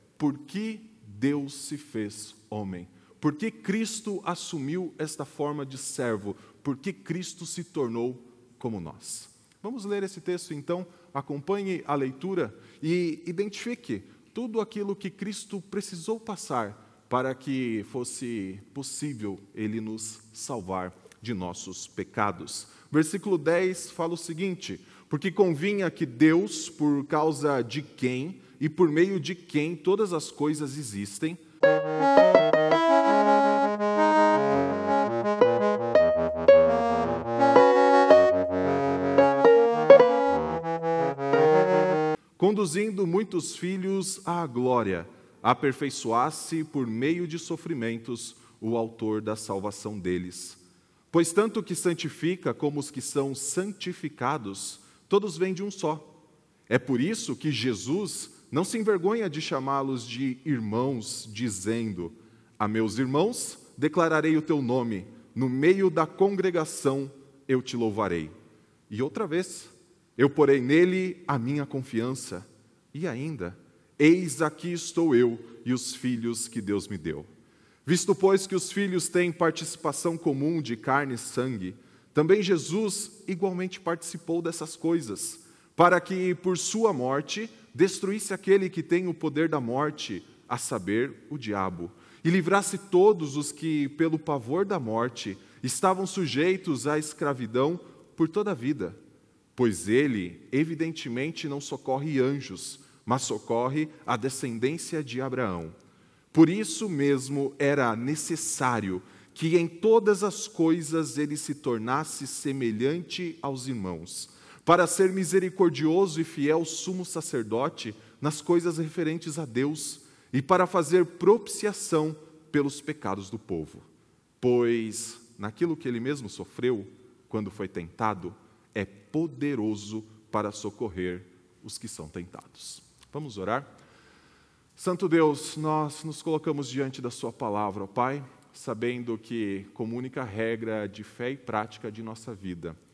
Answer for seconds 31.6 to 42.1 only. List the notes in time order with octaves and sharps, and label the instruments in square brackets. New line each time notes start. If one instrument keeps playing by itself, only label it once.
[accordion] D#3 [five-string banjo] C#5
[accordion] D#3
C#4
[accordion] F#3 [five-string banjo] D#5
[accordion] D#3 [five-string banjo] E5
[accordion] D#3 [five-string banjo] D#5
[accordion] E4 [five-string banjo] E5
[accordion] C#4
G#3
C#4
G#3
G#3
G#3
D#4
G#3
C#3
F#2
G#3
C#4
A#2
G#3
[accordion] A#2 [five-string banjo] B4
[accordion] G#3
A#2
[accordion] E2 [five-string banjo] D#5
[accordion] E2
E2
[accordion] E2 [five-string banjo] C#5
[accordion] A#3
E2
A#2
A#2
C#4
[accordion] F#4 [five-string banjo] B4
[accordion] C#4
F#4
[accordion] F#2 [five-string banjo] D#5
[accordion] F#2
F#2
C#3
F#2
C#3
[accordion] C#4 [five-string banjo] C#5
[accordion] C#4
[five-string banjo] A#4
[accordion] A#3
D#3
[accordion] A#3 [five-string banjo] C#5
[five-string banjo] B4
[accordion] C#4
D#2
E3
E3
E3
C#3
C#3
[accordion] D#3 [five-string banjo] A#4
[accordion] F#3
D#3
D#3